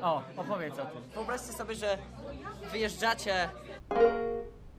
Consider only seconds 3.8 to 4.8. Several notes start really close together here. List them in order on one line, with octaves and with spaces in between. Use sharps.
G#4 A#3 A#4 F#4